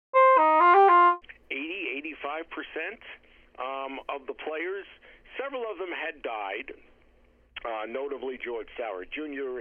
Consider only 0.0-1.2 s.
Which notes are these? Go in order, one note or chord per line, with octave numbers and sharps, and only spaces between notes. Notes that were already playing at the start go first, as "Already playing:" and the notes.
C5
D#4
F4
G4
F4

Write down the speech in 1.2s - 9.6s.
80, 85 percent um, of the players. Several of them had died, uh, notably George Sauer Jr.